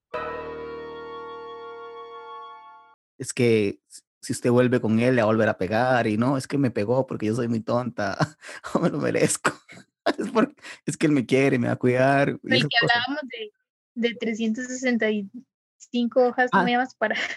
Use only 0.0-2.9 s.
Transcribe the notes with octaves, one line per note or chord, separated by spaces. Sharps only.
D#1 A#4 B4 D#5 F5 A5 C#6 E6